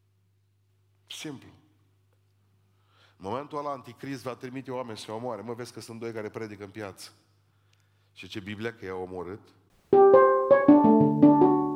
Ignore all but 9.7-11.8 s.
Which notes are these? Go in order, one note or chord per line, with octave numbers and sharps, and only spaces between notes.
G4
C5
C#5
D4
A3
D3
D4
F#4